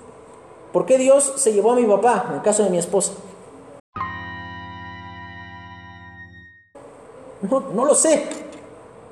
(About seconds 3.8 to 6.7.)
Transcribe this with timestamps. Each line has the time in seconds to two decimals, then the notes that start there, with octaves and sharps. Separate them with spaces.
3.96 F2 G#2 F5 G5 B5 C6 D#6 A#6